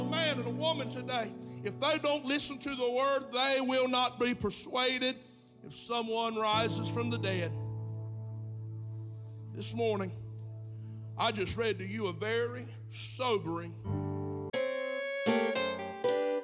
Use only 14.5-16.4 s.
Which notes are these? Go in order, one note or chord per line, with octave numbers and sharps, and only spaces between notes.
C4 C#5
A3 A#3 G4
F#2 C5
G4
D4 G4 B4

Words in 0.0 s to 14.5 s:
a man and a woman today. If they don't listen to the word, they will not be persuaded if someone rises from the dead. This morning, I just read to you a very sobering